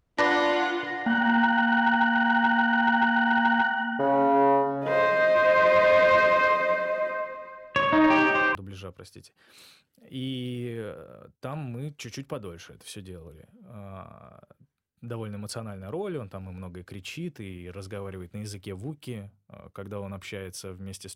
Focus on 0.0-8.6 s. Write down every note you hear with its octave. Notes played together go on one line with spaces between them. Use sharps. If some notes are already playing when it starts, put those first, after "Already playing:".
D4 F4 B4 D5 F#5 A#6
A#3 G5 A#5 F#6
C#3
C5 D#5
C#5
D#4
G4
C5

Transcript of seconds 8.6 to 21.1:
дубляжа, простите. И э, там мы чуть-чуть подольше это все делали. А, довольно эмоциональная роль, он там и много кричит, и разговаривает на языке Вуки, а, когда он общается вместе с